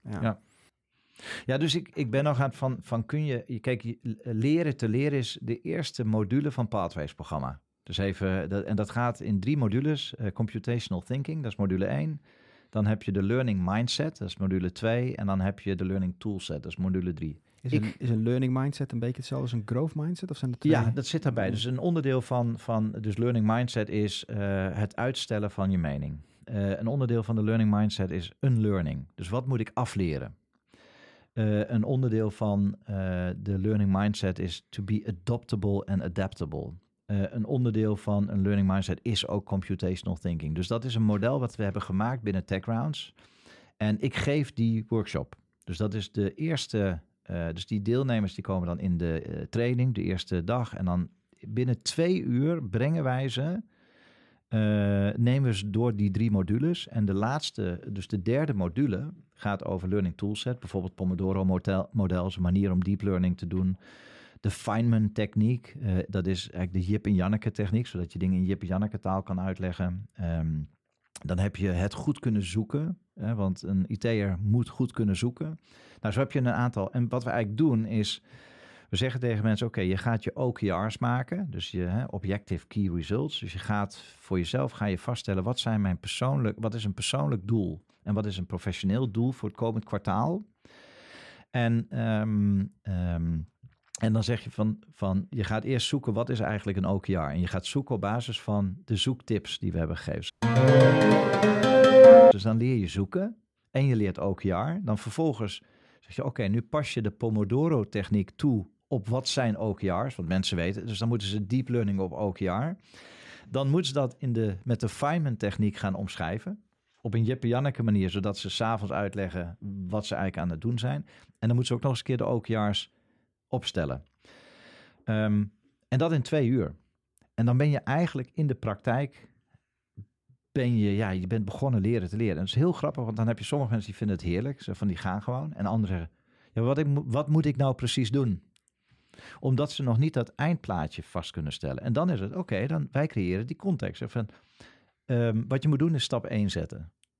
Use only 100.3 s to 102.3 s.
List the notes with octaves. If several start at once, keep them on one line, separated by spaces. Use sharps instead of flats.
A#2
C3
D3
D#3
G#3
G3
G3
G#3
C4
C4
A#3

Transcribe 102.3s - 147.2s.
Dus dan leer je zoeken en je leert OKR. Dan vervolgens zeg je, oké, nu pas je de Pomodoro-techniek toe op wat zijn OKR's, want mensen weten. Dus dan moeten ze deep learning op OKR. Dan moeten ze dat in de, met de Feynman techniek gaan omschrijven. Op een Jeppe Janneke manier, zodat ze s'avonds uitleggen wat ze eigenlijk aan het doen zijn. En dan moeten ze ook nog eens een keer de OKR's opstellen. Ehm, en dat in twee uur. En dan ben je eigenlijk in de praktijk ben je, ja, je bent begonnen leren te leren. En dat is heel grappig, want dan heb je sommige mensen die vinden het heerlijk. Ze van die gaan gewoon. En anderen zeggen, ja, wat, ik, wat moet ik nou precies doen? Omdat ze nog niet dat eindplaatje vast kunnen stellen. En dan is het, oké, dan wij creëren die context. Um, wat je moet doen is stap 1 zetten.